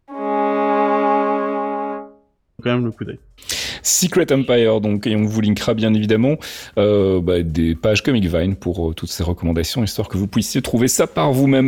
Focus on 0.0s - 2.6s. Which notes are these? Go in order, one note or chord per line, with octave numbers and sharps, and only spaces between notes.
G#3 C#4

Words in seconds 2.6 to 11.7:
quand même le coup d'œil. Secret Empire, donc, et on vous linkera bien évidemment euh, bah, des pages Comic Vine pour euh, toutes ces recommandations, histoire que vous puissiez trouver ça par vous-même.